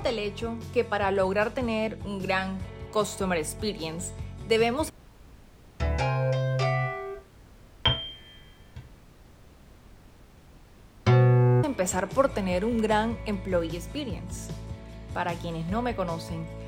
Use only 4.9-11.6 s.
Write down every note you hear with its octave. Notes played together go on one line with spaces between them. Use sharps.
D1 D3 E3
C3 A#4 C5 G#5
C5
G4 E5 F#5
G7
B2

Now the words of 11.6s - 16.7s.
empezar por tener un gran Employee Experience. Para quienes no me conocen,